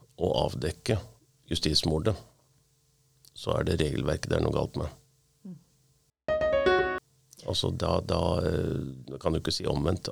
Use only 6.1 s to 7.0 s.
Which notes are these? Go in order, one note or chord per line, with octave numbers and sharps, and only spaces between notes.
D#5
D#5
C#5
F#4
F#4